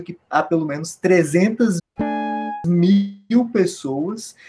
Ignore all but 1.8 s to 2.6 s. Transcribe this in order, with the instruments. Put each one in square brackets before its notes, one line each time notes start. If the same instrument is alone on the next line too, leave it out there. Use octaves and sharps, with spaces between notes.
[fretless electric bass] A3 D4 [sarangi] G#5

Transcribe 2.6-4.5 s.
mil pessoas